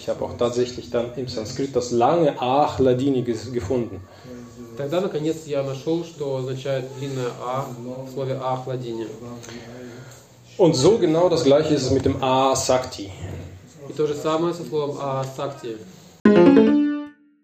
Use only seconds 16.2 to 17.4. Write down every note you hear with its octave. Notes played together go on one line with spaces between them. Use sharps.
G#3
F3
C#4
A3
D4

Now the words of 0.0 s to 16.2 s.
Ich habe auch tatsächlich dann im Sanskrit das lange A Chladini ges- gefunden. тогда наконец я нашел, что означает длинное А в слове А в ладине. Und so genau das gleiche ist es mit dem A Sakti. И то же самое со словом А сакти.